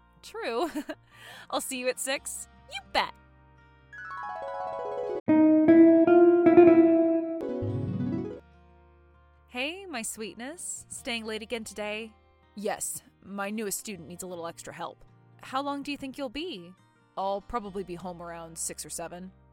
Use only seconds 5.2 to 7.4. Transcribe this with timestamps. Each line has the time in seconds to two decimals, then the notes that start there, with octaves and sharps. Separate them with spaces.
5.29 D#4
5.68 E4
6.07 F4
6.46 E4
6.57 F4
6.67 E4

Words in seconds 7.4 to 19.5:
Hey, my sweetness. Staying late again today? Yes, my newest student needs a little extra help. How long do you think you'll be? I'll probably be home around six or seven.